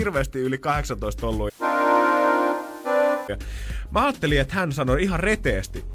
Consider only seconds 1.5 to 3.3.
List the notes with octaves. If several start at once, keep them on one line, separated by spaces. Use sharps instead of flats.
C4 D4 D#4 F4 A#4
C4 D4 B4 D5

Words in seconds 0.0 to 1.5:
Hirveästi yli 18 ollut.